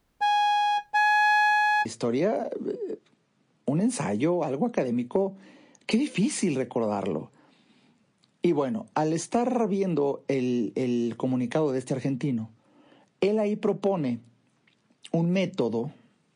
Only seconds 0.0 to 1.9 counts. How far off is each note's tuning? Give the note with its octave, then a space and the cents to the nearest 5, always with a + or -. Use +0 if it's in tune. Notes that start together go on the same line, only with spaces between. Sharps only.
G#5 -5
G#5 +20